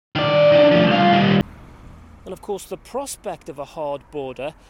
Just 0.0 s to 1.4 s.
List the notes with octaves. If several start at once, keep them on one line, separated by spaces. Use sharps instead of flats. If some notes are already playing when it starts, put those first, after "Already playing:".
D#3 D5
D#3 D4
F3 A3
C2 F4
D#3 G3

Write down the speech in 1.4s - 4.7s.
And of course, the prospect of a hard border